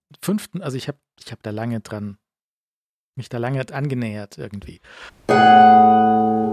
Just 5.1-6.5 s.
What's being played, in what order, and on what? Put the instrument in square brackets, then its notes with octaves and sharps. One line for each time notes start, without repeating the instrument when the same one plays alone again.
[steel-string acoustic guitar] A2 G#4 F#5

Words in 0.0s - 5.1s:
fünften, also ich habe ich hab da lange dran mich da lange angenähert irgendwie.